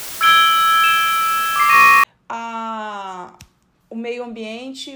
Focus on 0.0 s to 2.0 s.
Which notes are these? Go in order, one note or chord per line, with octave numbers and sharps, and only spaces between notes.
E6 G#6 D7 G7
E7
D6 C7
C#6 A#6 D#7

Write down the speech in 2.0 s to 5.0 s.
a, o meio ambiente,